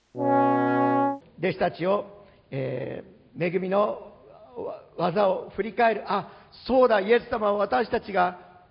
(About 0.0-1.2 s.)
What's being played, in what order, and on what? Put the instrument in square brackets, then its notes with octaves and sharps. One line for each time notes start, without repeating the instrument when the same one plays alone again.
[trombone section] B2 C#4